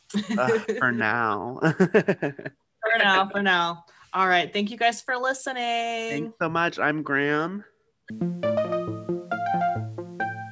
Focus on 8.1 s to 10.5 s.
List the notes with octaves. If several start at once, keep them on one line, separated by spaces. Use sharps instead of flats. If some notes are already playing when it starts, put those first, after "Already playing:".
Already playing: A2
F3
A2 D5
D#5
F3
D#5
A2
F3
A2 F5
G5
F3
F5
A2
F3
A2 G5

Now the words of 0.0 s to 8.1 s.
I? Ugh, for now. for now for now all right thank you guys for listening Thanks so much. I'm Graham.